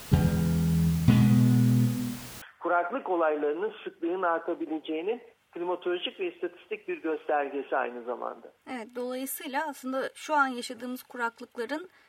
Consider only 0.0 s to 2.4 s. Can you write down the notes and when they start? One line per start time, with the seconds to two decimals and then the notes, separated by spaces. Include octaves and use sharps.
0.11 E2 C#3 G#3
1.08 B2 G#3 B3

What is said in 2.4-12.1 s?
kuraklık olaylarının sıklığının artabileceğinin klimatolojik ve istatistik bir göstergesi aynı zamanda. Evet, dolayısıyla aslında şu an yaşadığımız kuraklıkların